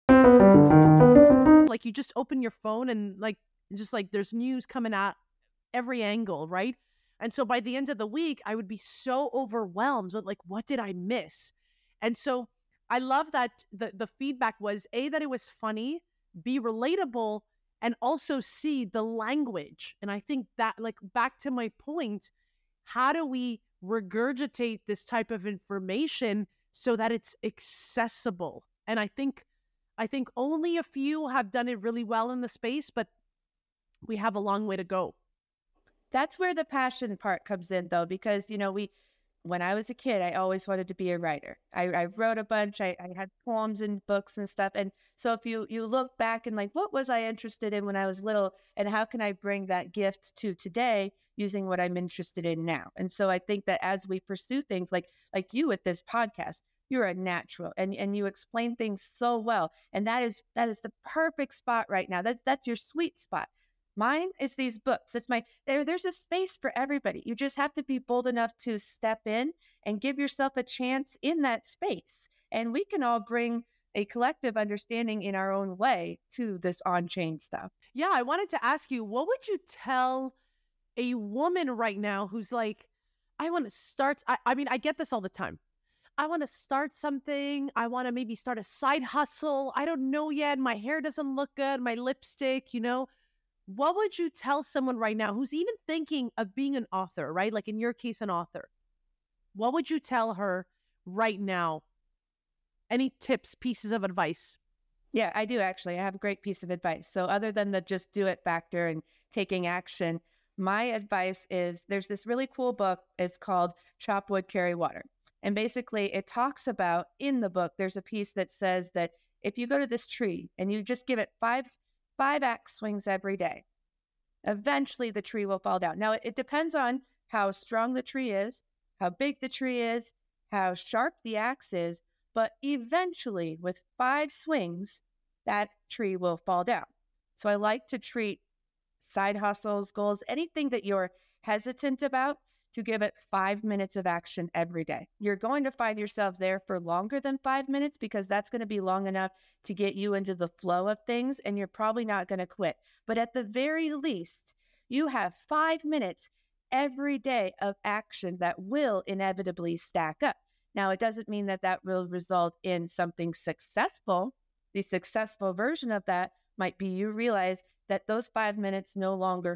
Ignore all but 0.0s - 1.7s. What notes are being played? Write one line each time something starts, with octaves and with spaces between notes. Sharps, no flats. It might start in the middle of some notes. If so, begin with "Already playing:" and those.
C4
B3
G3
D3
D#3
D#3
B3
D4
C4
D#4